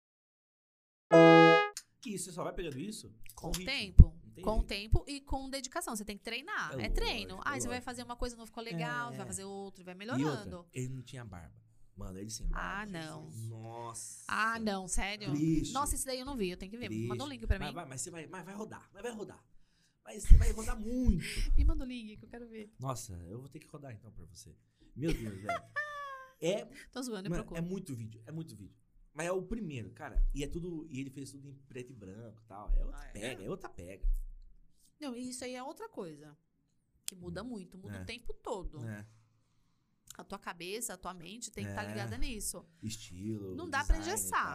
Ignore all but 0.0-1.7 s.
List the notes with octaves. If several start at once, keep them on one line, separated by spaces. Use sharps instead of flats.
E3 G#4 B4 E5